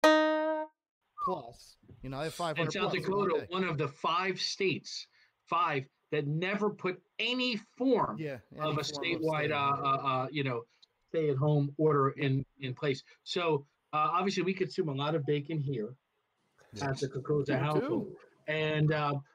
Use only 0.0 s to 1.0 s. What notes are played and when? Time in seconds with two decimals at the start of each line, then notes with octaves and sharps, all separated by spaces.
0.04 D#4